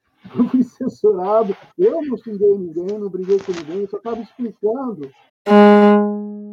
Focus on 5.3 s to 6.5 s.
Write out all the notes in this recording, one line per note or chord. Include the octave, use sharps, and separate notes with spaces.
G#3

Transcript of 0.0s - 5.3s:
fui censurado, eu não xinguei ninguém, não briguei com ninguém, só estava explicando